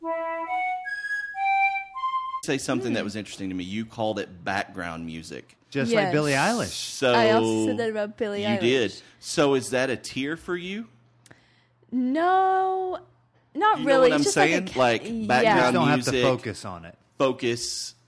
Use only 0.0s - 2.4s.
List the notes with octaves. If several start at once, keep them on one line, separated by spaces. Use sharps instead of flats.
E4
F#5
G#6
G5
C6
C6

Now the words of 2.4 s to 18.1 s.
say something that hmm. was interesting to me. You called it background music. Just like Yes. Billie Eilish. So I also said that about Billie You Eilish. did. So is that a tier for you? No, not You know really. what I'm It's just saying? Like, a, Like, yeah. background- Just don't have to music. focus on it. Focus,